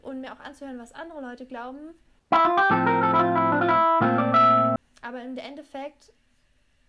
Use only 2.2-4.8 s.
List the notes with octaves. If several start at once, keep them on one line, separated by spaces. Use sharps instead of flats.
E4
F4
G4
A2 F3 C4 A4
A#4
A4
E4
F4
E4
D4
F4
E4
A#2 A3 C4 F4
D5
E5